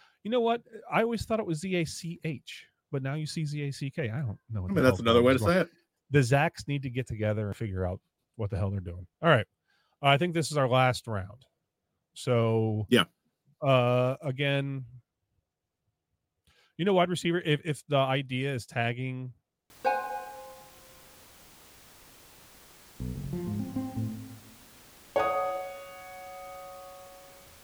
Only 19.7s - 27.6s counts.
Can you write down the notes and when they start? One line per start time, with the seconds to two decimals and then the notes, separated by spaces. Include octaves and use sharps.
19.84 C5 F#5 G#5
23.00 B1
23.15 F#1
23.33 F3
23.47 G#2
23.59 C4
23.76 C4
23.96 A2
25.16 C#5 F#5 D#6